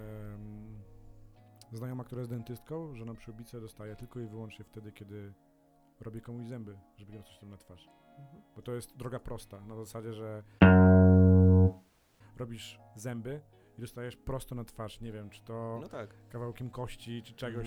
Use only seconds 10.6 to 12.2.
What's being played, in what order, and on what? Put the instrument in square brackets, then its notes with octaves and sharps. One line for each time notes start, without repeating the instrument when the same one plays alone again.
[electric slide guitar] F#2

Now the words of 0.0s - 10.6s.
em, znajoma, która jest dentystką, że na przyłbicę dostaje tylko i wyłącznie wtedy, kiedy robi komuś zęby, żeby nie coś tam na twarz. Mhm. Bo to jest droga prosta, na zasadzie, że